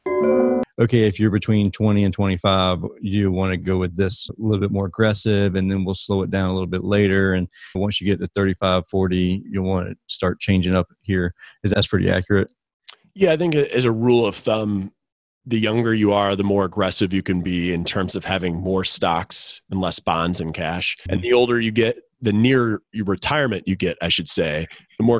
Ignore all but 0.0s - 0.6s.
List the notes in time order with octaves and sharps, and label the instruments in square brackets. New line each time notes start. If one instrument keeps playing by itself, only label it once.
[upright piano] D4 [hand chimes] F#4
[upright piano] A3 [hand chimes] C5
[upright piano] B3
[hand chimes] F#5
[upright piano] B3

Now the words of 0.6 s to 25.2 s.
okay, if you're between 20 and 25, you want to go with this a little bit more aggressive, and then we'll slow it down a little bit later. And once you get to 35, 40, you'll want to start changing up here. Is that pretty accurate? Yeah, I think as a rule of thumb, the younger you are, the more aggressive you can be in terms of having more stocks and less bonds and cash. And mm. the older you get, the near your retirement you get, I should say, the more